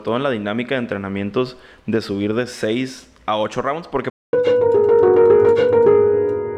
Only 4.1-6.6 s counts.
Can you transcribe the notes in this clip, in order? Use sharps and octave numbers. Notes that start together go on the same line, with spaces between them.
B4
B4
A#4
G#4
A#4
F#4
A#4
G#4
A#4
B4
A#4
G#4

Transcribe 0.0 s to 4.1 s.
todo en la dinámica de entrenamientos, de subir de 6 a 8 rounds, porque